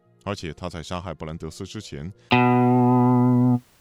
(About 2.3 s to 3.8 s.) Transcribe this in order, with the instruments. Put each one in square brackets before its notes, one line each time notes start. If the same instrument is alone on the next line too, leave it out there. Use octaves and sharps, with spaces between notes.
[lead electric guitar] B2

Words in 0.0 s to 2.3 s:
而且他在杀害布兰德斯之前，